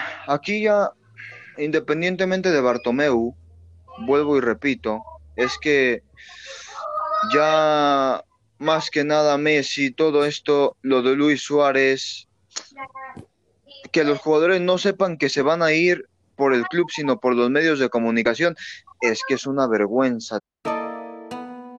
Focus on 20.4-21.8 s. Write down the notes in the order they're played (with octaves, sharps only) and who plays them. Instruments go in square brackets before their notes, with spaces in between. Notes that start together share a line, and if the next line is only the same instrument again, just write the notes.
[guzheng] A#3 D5 [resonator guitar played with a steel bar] E4 A4 D#5
[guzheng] B3